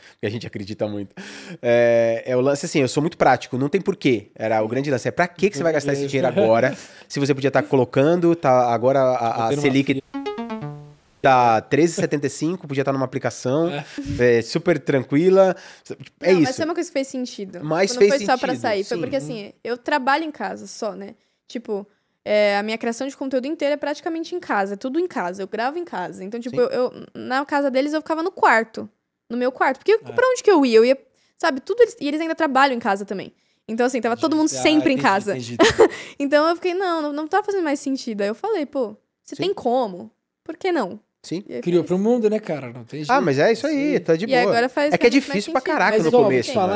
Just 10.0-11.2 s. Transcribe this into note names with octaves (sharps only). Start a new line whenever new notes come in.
C#4
G#4
A#3
A3
D3